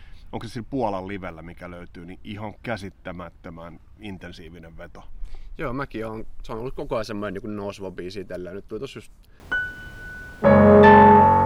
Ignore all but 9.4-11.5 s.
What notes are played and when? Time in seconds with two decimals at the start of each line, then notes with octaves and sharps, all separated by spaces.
9.52 F#6
10.44 F#1 G#3 C#5
10.83 A5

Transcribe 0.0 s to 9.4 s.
onko se sillä Puolan livellä, mikä löytyy, niin ihan käsittämättömän intensiivinen veto. Joo, mäkin on, se on ollut koko ajan semmoinen niin nouseva biisi tällä. Nyt tuli tossa just